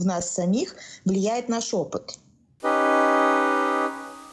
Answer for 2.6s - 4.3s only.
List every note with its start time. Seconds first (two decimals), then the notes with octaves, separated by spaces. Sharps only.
2.64 C#4 D#4 G4 B4 D#5